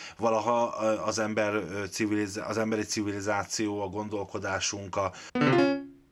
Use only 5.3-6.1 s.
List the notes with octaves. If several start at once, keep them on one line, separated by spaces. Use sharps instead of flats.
B3
D3
C3
F4
C#4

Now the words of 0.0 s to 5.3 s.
Valaha az, ember civiliz, az emberi civilizáció, a gondolkodásunk, a,